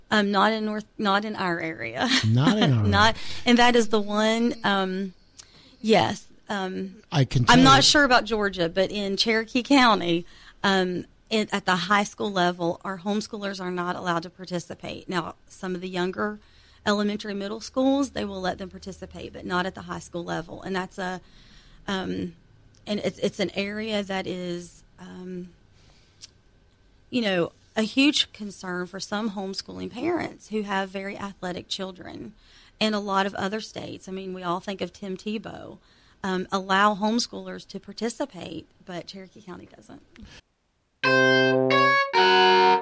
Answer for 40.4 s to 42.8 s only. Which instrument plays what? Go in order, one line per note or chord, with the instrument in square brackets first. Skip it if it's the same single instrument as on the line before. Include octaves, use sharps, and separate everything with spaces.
[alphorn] C3 [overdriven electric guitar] C5
[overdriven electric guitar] C#5
[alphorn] F#4 [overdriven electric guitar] A#4 F#5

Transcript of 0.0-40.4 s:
um, not in north not in our area Not in our not and that is the one um, yes um, I can. I'm not you- sure about Georgia, but in Cherokee County, um, it, at the high school level, our homeschoolers are not allowed to participate. Now, some of the younger elementary, middle schools, they will let them participate, but not at the high school level. And that's a, um, and it's it's an area that is, um, you know, a huge concern for some homeschooling parents who have very athletic children, and a lot of other states. I mean, we all think of Tim Tebow. Um, allow homeschoolers to participate, but Cherokee County doesn't.